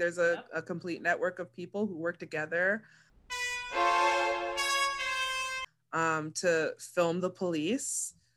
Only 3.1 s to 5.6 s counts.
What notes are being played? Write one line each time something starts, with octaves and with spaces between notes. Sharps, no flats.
B4
F4 A4 C5 C#5 F5 G#5
C#5
C5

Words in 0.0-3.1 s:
There's a, a complete network of people who work together